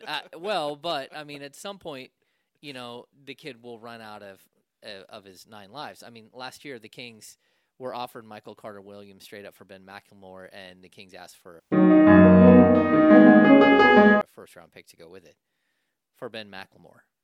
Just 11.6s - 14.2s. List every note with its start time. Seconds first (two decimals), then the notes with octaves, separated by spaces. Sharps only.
11.72 D#3 F#3
11.90 D#4
12.07 F#2 G#3
12.24 A#3
12.41 B3 D#4
12.59 D#3
12.75 D#4
12.93 D#3
13.10 G#3 B3
13.26 G#3
13.44 C#4 G#4
13.61 G#4
13.79 B3 G#4
13.96 G#3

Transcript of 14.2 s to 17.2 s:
a first round pick to go with it for Ben McLemore.